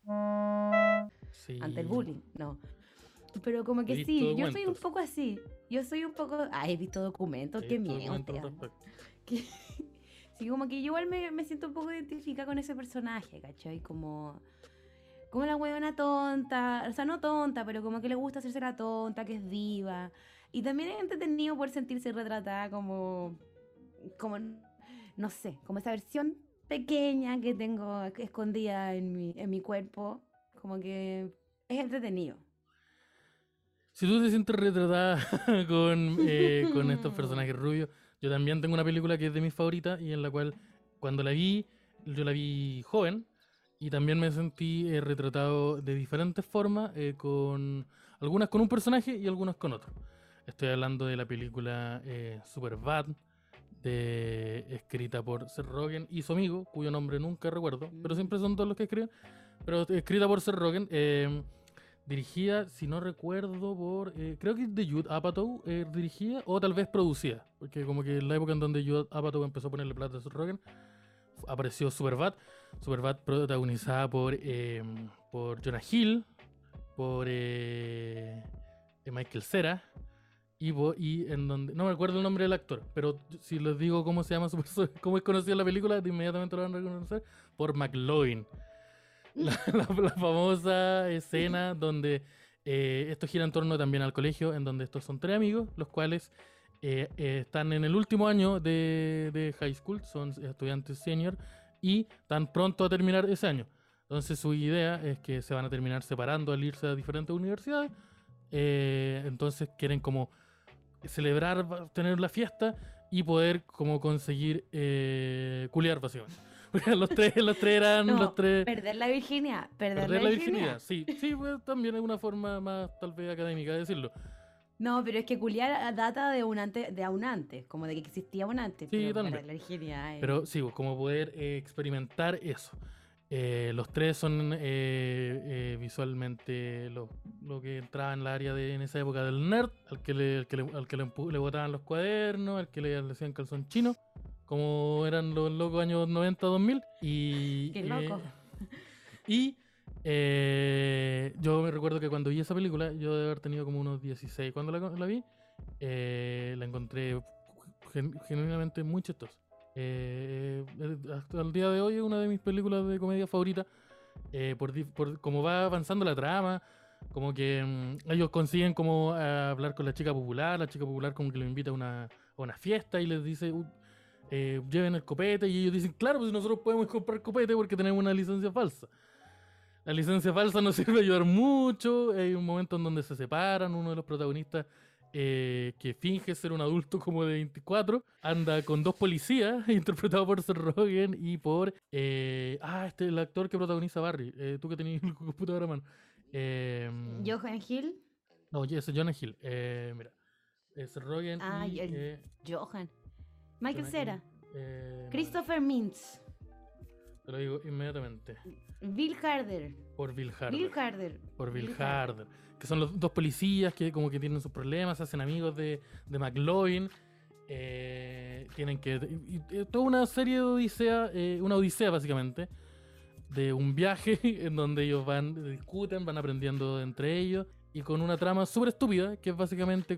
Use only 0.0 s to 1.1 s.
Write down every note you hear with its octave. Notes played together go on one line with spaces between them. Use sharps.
G#3
E5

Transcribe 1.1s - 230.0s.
Sí. ante el bullying, no. Pero como que sí, yo soy un poco así. Yo soy un poco... Ah, he visto documentos, He qué visto miedo. documentos. Que- sí, como que yo igual me, me siento un poco identificada con ese personaje, ¿cachai? Como, como la huevona tonta, o sea, no tonta, pero como que le gusta hacerse la tonta, que es diva. Y también es entretenido por sentirse retratada como, como, no sé, como esa versión pequeña que tengo escondida en mi, en mi cuerpo. Como que es entretenido. Si tú te sientes retratada con, eh, con estos personajes rubios, yo también tengo una película que es de mis favoritas y en la cual cuando la vi, yo la vi joven y también me sentí eh, retratado de diferentes formas, eh, con algunas con un personaje y algunas con otro. Estoy hablando de la película eh, Superbad, de, escrita por Seth Rogen y su amigo, cuyo nombre nunca recuerdo, pero siempre son todos los que escriben, pero escrita por Seth Rogen. eh, dirigida, si no recuerdo, por. eh, creo que de Judd Apatow, eh, dirigida o tal vez producida. Porque, como que en la época en donde Judd Apatow empezó a ponerle plata a Seth Rogen, apareció Superbad. Superbad protagonizada por, eh, por Jonah Hill, por eh, eh, Michael Cera. Y, en donde. No me acuerdo el nombre del actor, pero si les digo cómo se llama cómo es conocida la película, inmediatamente lo van a reconocer. Por McLovin. La, la- la famosa escena donde eh, esto gira en torno también al colegio, en donde estos son tres amigos, los cuales eh, eh, están en el último año de, de high school, son estudiantes senior y están pronto a terminar ese año. Entonces su idea es que se van a terminar separando al irse a diferentes universidades. eh, entonces quieren como celebrar, tener la fiesta y poder como conseguir culiar básicamente. Los tres, los tres eran No, los tres... Perder la virginidad. Perder, Perder la virginidad, sí, sí, pues, también es una forma más tal vez académica de decirlo. No, pero es que culiar data de un antes, de un antes, como de que existía un antes. Sí, pero también. perder la virginidad. es- Pero sí, pues, como poder eh, experimentar eso. Eh, los tres son eh, eh, visualmente lo, lo que entraba en la área de en esa época del nerd, al que le, al que le, al que le, le botaban los cuadernos, al que le, le hacían calzón chino, como eran los locos años 90-2000. Y, Qué eh, loco. y Eh, yo me recuerdo que cuando vi esa película, yo de haber tenido como unos 16 cuando la, la vi, eh, la encontré gen- genuinamente muy chistosa. Eh, hasta el día de hoy es una de mis películas de comedia favoritas. eh, por, por cómo va avanzando la trama, como que mm, ellos consiguen como hablar con la chica popular, la chica popular como que lo invita a una, a una fiesta y les dice, "Uh, eh, lleven el copete y ellos dicen, claro, pues nosotros podemos comprar copete porque tenemos una licencia falsa. La licencia falsa nos sirve a ayudar mucho. Hay un momento en donde se separan. Uno de los protagonistas, eh, que finge ser un adulto como de 24, anda con dos policías, interpretado por Seth Rogen y por. eh, ah, este el actor que protagoniza Barry. eh, tú que tenías el computador a mano. Eh, Johan Hill. no, ese es Jonah Hill. Mira. Seth Rogen Ah, y. y el- Johan. Michael Cera. Eh, Christopher Mintz. te lo digo inmediatamente. Bill Harder. Por Bill Harder. Bill Harder. por Bill, Bill Harder. Que son los dos policías que como que tienen sus problemas, se hacen amigos de, de McLovin. eh, tienen que... y- y toda una serie de odisea, eh, una odisea básicamente, de un viaje en donde ellos van, discuten, van aprendiendo entre ellos. Y con una trama súper estúpida, que es básicamente